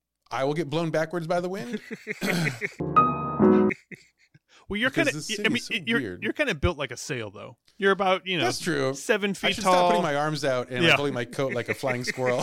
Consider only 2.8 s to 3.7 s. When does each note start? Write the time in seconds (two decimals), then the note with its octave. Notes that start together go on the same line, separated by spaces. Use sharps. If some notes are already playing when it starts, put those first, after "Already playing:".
Already playing: D#2 D3 F3
2.96 D#6
3.39 G#2 F#3 B3